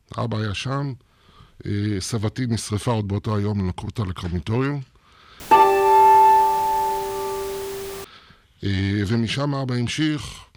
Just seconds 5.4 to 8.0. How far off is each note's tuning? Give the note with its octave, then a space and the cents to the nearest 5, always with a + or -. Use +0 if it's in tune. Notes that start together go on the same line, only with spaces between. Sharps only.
G4 +0 D5 +0 A5 +0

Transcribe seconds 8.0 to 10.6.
אה, ומשם אבא המשיך